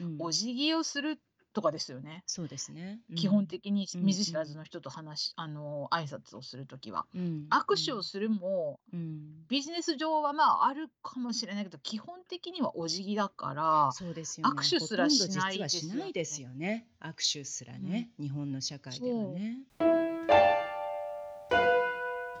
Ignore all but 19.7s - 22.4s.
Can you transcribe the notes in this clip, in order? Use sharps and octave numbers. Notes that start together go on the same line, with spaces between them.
E4
D5 F5 G5 A5
B4 F5